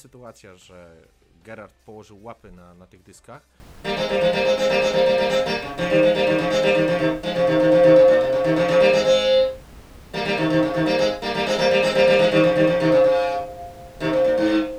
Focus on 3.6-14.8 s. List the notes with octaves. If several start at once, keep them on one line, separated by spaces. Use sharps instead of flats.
G3 A#3
G#3 C4
G3 A#3
F3 G#3
G3 A#3
G#3 C4
G#3 C4
G3 A#3
G#3 C4
G3 A#3
G3 A#3
G3 A#3
G#3 C4
G3 A#3
C#3
C#3 F3
D#3 G3
F3 G#3
G3 A#3
D#3 G3
C#3 F3
G#3 C4
G3 A#3
D#3 G3
C#3 F3
C3 D#3
F3 G#3
C#3 F3
C3 D#3
C3 D#3
C#3 F3
C3 D#3
C#3
A#2
C3
C#3
C3 D#3
C#3 F3
C#3 F3
G3 A#3
G#3 C4
G#3 C4
G3 A#3
G3 A#3
C3 D#3
C3 D#3
C#3
C3 D#3
G3 A#3
G#3 C4
G3 A#3
G3 A#3
G#3 C4
G3 A#3
G3 A#3
G#3 C4
G3 A#3
G3 A#3
F3 G#3
D#3 G3
C#3 F3
D#3 G3
C#3 F3
C3 D#3
C#3
C#3
C3 D#3
C#3
A#2
G#2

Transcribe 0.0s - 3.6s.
sytuacja, że Gerard położył łapy na, na tych dyskach,